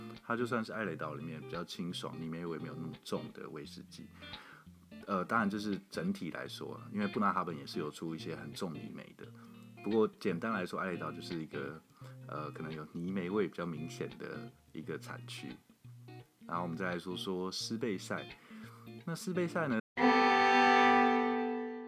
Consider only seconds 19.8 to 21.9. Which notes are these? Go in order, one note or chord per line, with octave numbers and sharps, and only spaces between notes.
B3 G4 A4